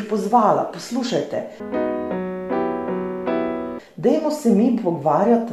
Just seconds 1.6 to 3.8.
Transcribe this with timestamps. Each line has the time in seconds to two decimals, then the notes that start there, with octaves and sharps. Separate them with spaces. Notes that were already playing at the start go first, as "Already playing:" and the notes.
Already playing: G#3 B3
1.72 B3 D#4 F#4
2.11 F#3
2.50 B3 E4 G4
2.88 F#3
3.26 B3 E4 G4